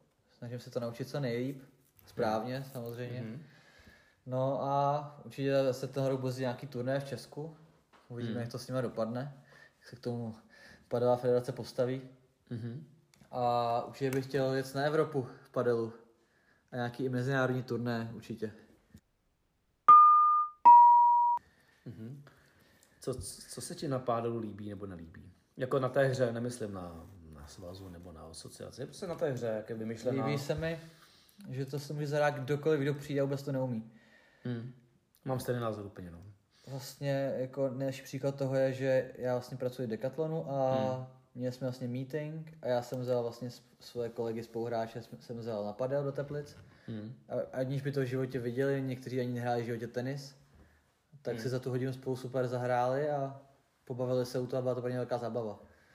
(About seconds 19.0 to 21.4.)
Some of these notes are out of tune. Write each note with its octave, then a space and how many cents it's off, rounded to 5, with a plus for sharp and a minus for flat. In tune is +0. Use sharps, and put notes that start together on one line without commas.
D#6 -45
A#5 +45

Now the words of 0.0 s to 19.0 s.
Snažím se to naučit co nejlíp. Správně, samozřejmě. Mhm. No a určitě se ten rok bude nějaký turné v Česku. Uvidíme, jak to s nimi dopadne. Jak se k tomu padelová federace postaví. Mhm. A určitě bych chtěl jet na Evropu v padelu. A nějaký i mezinárodní turné určitě.